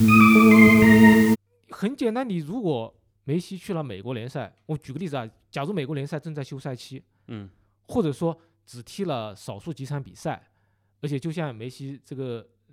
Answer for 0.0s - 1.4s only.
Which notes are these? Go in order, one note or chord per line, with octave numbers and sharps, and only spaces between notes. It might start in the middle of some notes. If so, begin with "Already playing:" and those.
Already playing: A2
D#6
D6
A3
C6
A2 A#5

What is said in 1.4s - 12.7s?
很简单，你如果梅西去了美国联赛，我举个例子啊，假如美国联赛正在休赛期，嗯或者说只踢了少数几场比赛，而且就像梅西这个